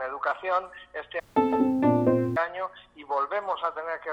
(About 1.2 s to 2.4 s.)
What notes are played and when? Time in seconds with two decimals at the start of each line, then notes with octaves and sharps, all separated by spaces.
1.36 C4 A4
1.52 A4
1.60 C4
1.82 A#2 D4
2.06 A#2 C4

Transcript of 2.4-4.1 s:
año y volvemos a tener que